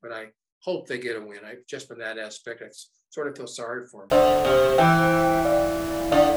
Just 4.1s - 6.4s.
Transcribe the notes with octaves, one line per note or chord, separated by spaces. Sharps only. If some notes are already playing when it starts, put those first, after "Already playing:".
D3 C5 E5
C3
E3 E5 G5
D5 F5
D3 D5 F5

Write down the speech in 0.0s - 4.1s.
But I hope they get a win. I just from that aspect, I sort of feel sorry for him.